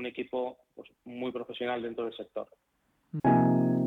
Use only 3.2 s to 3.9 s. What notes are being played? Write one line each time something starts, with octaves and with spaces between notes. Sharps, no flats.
C3 F3 A#3 D#4 G#5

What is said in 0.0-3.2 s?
un equipo pues, muy profesional dentro del sector.